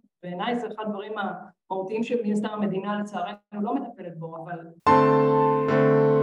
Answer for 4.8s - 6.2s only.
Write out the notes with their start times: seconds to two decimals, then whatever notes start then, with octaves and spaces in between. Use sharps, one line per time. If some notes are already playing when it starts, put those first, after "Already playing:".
4.86 D3 A3 C4 A5 C6
5.68 D3 A3 C4